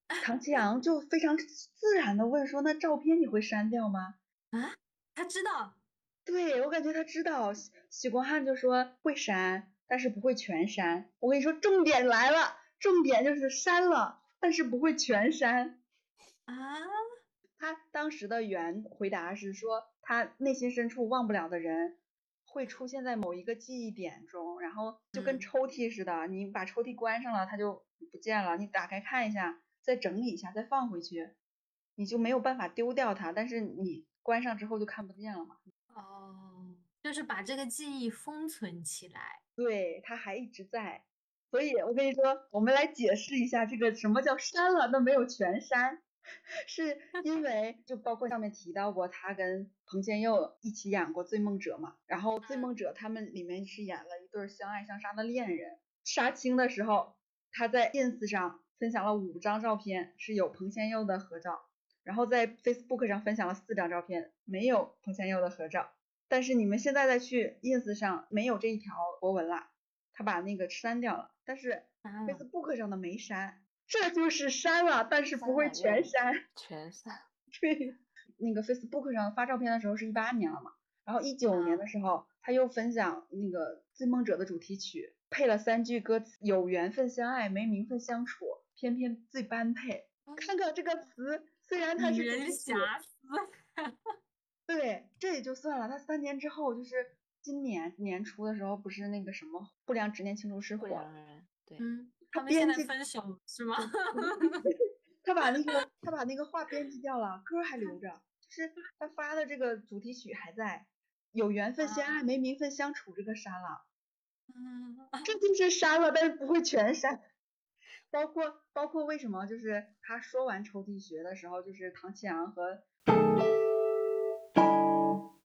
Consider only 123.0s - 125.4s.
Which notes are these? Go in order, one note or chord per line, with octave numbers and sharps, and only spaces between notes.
B1 D#3 A3 G#4 A4 A5
G4 A4 E5
D3 G3 E4 D#5 G#5 B5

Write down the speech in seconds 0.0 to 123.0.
唐奇阳就非常自然的问说，那照片你会删掉吗？啊，他知道，对我感觉他知道。许光汉就说会删，但是不会全删。我跟你说，重点来了。重点就是删了，但是不会全删啊。他当时的原回答是说，他内心深处忘不了的人会出现在某一个记忆点中，然后就跟抽屉似的，你把抽屉关上了，它就不见了。你打开看一下，再整理一下，再放回去，你就没有办法丢掉它。但是你关上之后就看不见了嘛。哦，就是把这个记忆封存起来。对，它还一直在。所以，我跟你说，我们来解释一下这个什么叫删了，那没有全删，是 因为就包括上面提到过，他跟彭千佑一起演过《醉梦者》嘛，然后《醉梦者》他们里面是演了一对相爱相杀的恋人，杀青的时候，他在 ins 上分享了五张照片，是有彭千佑的合照，然后在 Facebook 上分享了四张照片，没有彭千佑的合照，但是你们现在再去 ins 上，没有这一条博文了。他把那个删掉了，但是 Facebook 上的没删，这就是删了，但是不会全删。全删。对，那个 Facebook 上发照片的时候是一八年了嘛，然后一九年的时候他又分享那个《追梦者》的主题曲，配了三句歌词：有缘分相爱，没名分相处，偏偏最般配。看看这个词，虽然他是女人瑕疵。对，这也就算了，他三年之后就是。今年年初的时候，不是那个什么不良执念清除师火，对，嗯，他们现在分手是吗？他把那个他把那个话编辑掉了，歌还留着，就是他发的这个主题曲还在，有缘分相爱，没名分相处，这个删了，嗯，这就是删了，但是不会全删，包括包括为什么就是他说完抽屉学的时候，就是唐奇阳和。